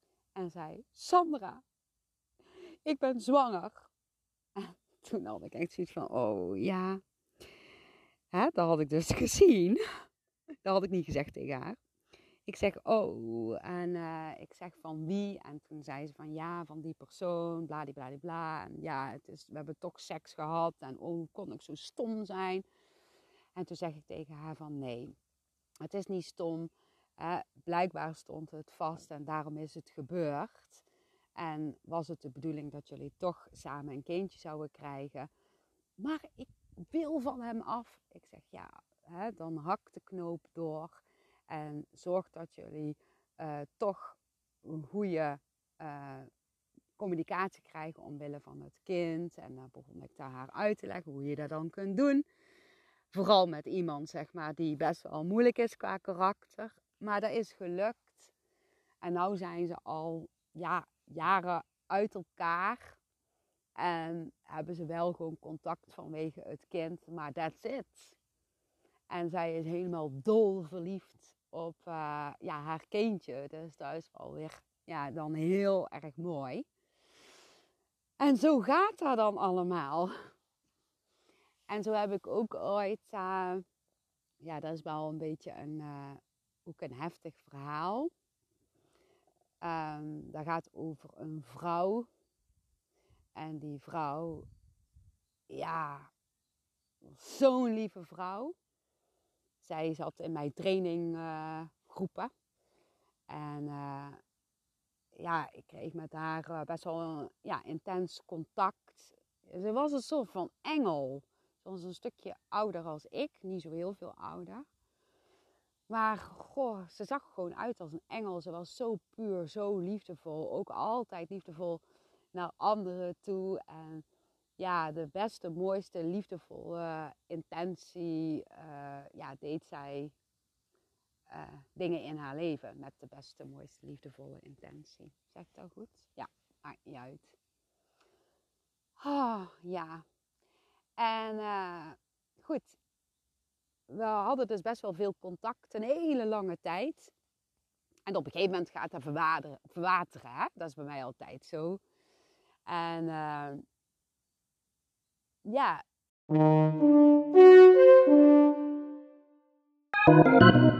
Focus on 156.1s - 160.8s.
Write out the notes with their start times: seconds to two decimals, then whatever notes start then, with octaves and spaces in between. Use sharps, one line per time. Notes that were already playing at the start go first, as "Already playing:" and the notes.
156.29 D#3
156.79 D4
157.33 F#4
157.74 C5
158.07 D4
159.94 G#5 D#6
160.07 D#3 D#4 F4 B4
160.25 C4 A#4 F5
160.41 A#2 F#3 F4 C5 E5 F#6
160.55 B2 D#4